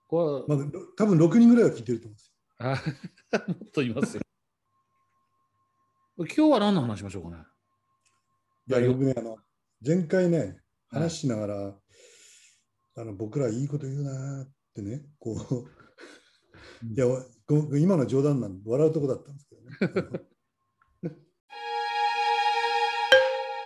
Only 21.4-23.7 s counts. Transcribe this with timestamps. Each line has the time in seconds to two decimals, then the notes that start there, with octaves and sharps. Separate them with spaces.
21.54 A#4 G#5
23.12 C5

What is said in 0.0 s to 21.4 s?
これ、まあ、多分6人ぐらいは聞いてると思うんですよあ もっといますよ。今日は何の話しましょうかね？いや、いや僕ね、あの、前回ね、話しながら、あの、僕らいいこと言うなーってね、こう、うんいや、ご今の冗談なんで、笑うとこだったんですけどね。